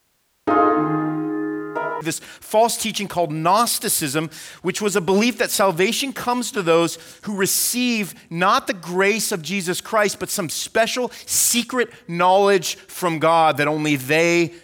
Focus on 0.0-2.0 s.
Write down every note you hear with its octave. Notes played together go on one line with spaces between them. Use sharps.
D#4 F4 G#4 A4 F5
D#3
A#4 E5 B5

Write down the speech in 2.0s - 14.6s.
this false teaching called Gnosticism, which was a belief that salvation comes to those who receive not the grace of Jesus Christ, but some special secret knowledge from God that only they